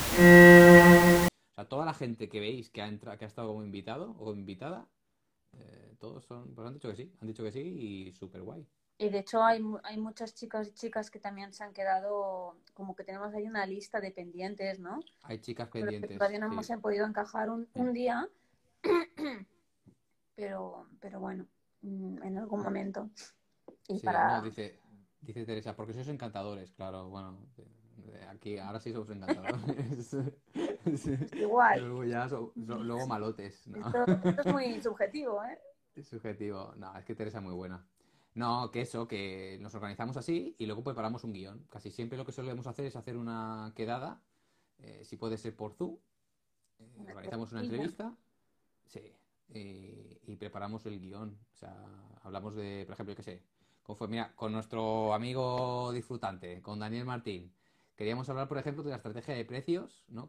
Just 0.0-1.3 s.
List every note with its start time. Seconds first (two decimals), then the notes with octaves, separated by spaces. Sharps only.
0.15 F3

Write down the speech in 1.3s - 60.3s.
O sea, toda la gente que veis que ha entrado, que ha estado como invitado o como invitada, eh, todos son, pues han dicho que sí, han dicho que sí y súper guay. Y de hecho hay, hay muchas chicas y chicas que también se han quedado, como que tenemos ahí una lista de pendientes, ¿no? Hay chicas Pero pendientes, todavía no sí. hemos podido encajar un, un día, pero, pero bueno, mm, en algún momento. Y Sí, para... no, dice, dice Teresa, porque sois encantadores, claro, bueno, de aquí ahora sí somos encantadores. Igual. Luego ya so- so- luego malotes, ¿no? Esto, esto es muy subjetivo, ¿eh? Es subjetivo. No, es que Teresa es muy buena. No, que eso, que nos organizamos así y luego preparamos un guion. Casi siempre lo que solemos hacer es hacer una quedada, eh, si puede ser por Zoom. eh, organizamos una entrevista, sí, y, y preparamos el guion. O sea, hablamos de, por ejemplo, yo qué sé, fue, mira, con nuestro amigo disfrutante, con Daniel Martín. Queríamos hablar, por ejemplo, de la estrategia de precios, ¿no?